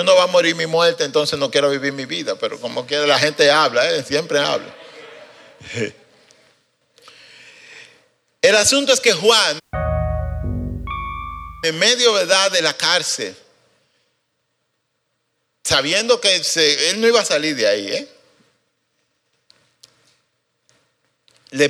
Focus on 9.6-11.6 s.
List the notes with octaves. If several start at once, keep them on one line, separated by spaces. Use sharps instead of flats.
A1 D#2 C#5 D#5 F#5
G1
C#6 D6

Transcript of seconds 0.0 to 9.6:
no vas a morir mi muerte, entonces no quiero vivir mi vida. Pero como quiera la gente habla, ¿eh? siempre habla. El asunto es que Juan,